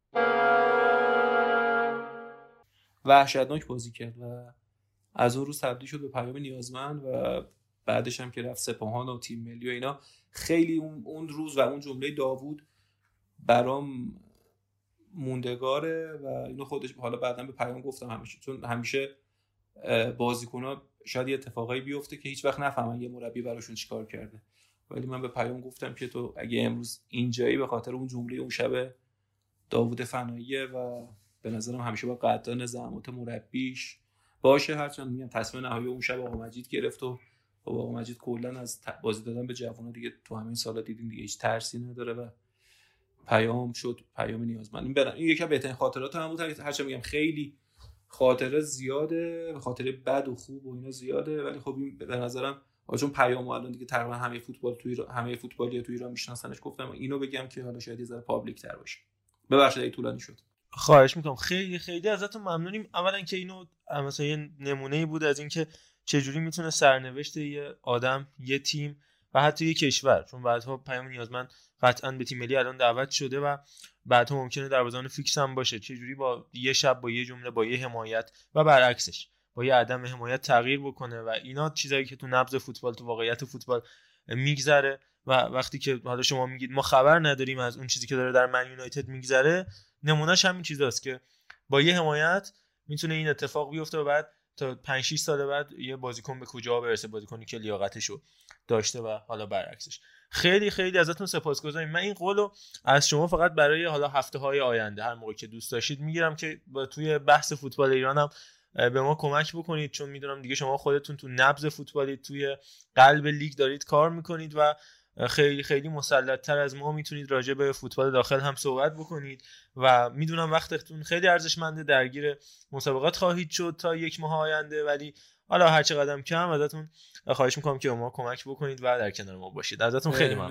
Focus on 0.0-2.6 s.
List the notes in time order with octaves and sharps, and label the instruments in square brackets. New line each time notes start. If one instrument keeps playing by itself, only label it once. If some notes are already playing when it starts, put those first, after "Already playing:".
[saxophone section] C#3 A#3 [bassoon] B3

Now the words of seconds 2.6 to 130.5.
وحشتناک بازی کرد و از اون روز تبدیل شد به پیام نیازمند و بعدش هم که رفت سپاهان و تیم ملی و اینا. خیلی اون روز و اون جمله داوود برام موندگاره و اینو خودش حالا بعدا به پیام گفتم همیشه. چون همیشه بازیکن‌ها شاید یه اتفاقایی بیفته که هیچ وقت نفهمن یه مربی براشون چیکار کرده. ولی من به پیام گفتم که تو اگه امروز اینجایی به خاطر اون جمله اون شب داوود فناییه و به نظرم همیشه با قدردان زحمات مربیش باشه. هرچند میگم تصمیم نهایی اون شب آقا مجید گرفت و آقا مجید کلا از بازی دادن به جوونا دیگه تو همین سالا دیدیم دیگه هیچ ترسی نداره و پیام شد پیام نیازمند این برن این یکی بهترین خاطرات هم بود. هرچند میگم خیلی خاطره زیاده خاطره بد و خوب و اینا زیاده. ولی خب این به نظرم چون پیام الان دیگه تقریبا همه فوتبال تو ایران همه فوتبالی تو ایران میشناسنش گفتم اینو بگم که حالا شاید یه ذره پابلیک تر باشه. ببخشید اگه طولانی شد. خواهش می‌کنم. خیلی خیلی ازتون ممنونیم. اولا که اینو مثلا یه نمونه بود از اینکه چجوری می‌تونه سرنوشت یه آدم یه تیم و حتی یه کشور. چون بعدها پیام نیازمند قطعا به تیم ملی الان دعوت شده و بعدها ممکنه دروازه‌بان فیکس هم باشه. چجوری با یه شب با یه جمله با یه حمایت و برعکسش. با یه عدم حمایت تغییر بکنه و اینا چیزایی که تو نبض فوتبال تو واقعیت فوتبال میگذره و وقتی که حالا شما میگید ما خبر نداریم از اون چیزی که داره در من یونایتد میگذره نمونهش همین چیزاست که با یه حمایت می‌تونه این اتفاق بیفته و بعد تا 5 6 سال بعد یه بازیکن به کجا برسه؟ بازیکنی که لیاقتشو داشته و حالا برعکسش. خیلی خیلی ازتون سپاسگزاریم. من این قولو از شما فقط برای حالا هفته های آینده هر موقع که دوست داشتید می‌گیرم که توی بحث فوتبال ایران هم به ما کمک بکنید. چون می‌دونم دیگه شما خودتون تو نبض فوتبالی توی قلب لیگ دارید کار می‌کنید و خیلی خیلی مسلط تر از ما می‌تونید راجع به فوتبال داخل هم صحبت بکنید و می‌دونم وقتتون خیلی ارزشمنده درگیر مسابقات خواهید شد تا یک ماه آینده ولی حالا هر چقدر کم ازتون خواهش می‌کنم که ما کمک بکنید و در کنار ما باشید. ازتون خیلی ممنون.